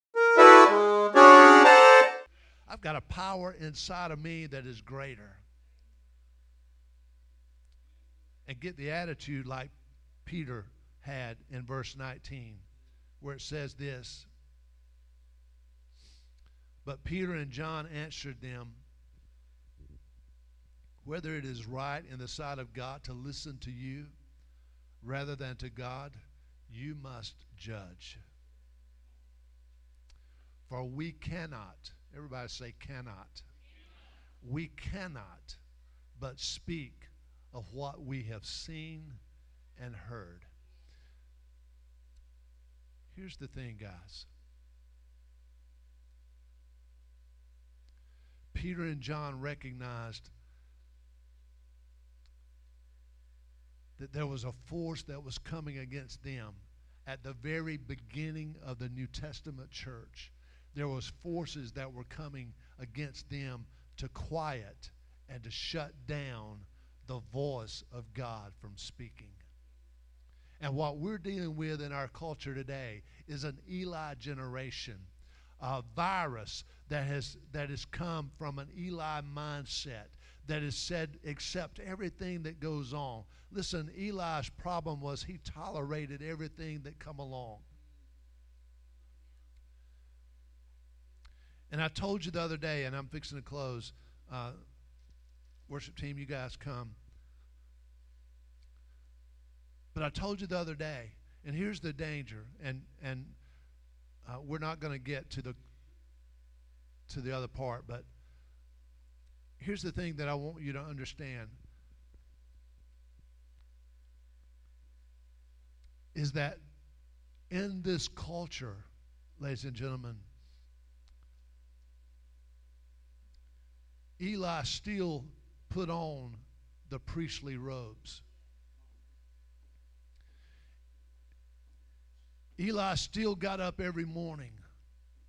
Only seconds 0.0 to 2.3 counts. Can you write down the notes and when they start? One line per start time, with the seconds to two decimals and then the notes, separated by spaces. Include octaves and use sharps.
0.16 A#4
0.37 E4 F#4 A4 B4 D5 E5
0.69 G#3
1.15 C#4 D4 F#4 G#4 C#5 D5
1.64 A4 C5 D5 F#5 A5 A#5